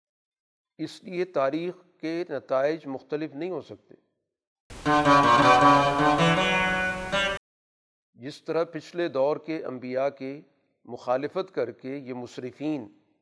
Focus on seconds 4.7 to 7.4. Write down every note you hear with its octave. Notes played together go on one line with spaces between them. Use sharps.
D3
C#3
A#2
C#3
B2
C#3
D3
E3
F#3
G3